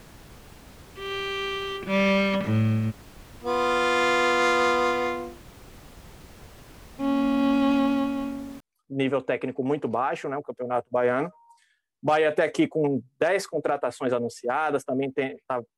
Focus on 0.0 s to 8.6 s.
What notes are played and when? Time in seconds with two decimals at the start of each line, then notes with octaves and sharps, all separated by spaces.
0.98 G4
1.86 G3
2.45 A2
3.43 B3 F4
6.98 A#3 C#4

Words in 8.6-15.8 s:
nível técnico muito baixo, né, o Campeonato Baiano. Bahia até aqui com 10 contratações anunciadas, também está